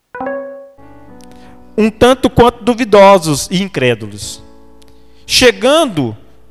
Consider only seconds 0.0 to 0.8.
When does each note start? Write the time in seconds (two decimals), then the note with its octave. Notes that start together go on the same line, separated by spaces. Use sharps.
0.15 B4
0.20 C4
0.26 C#5